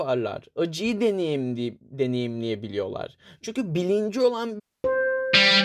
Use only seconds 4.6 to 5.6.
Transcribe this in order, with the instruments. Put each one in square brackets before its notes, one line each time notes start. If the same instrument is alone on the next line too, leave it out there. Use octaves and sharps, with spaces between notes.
[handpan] C5
[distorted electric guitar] G3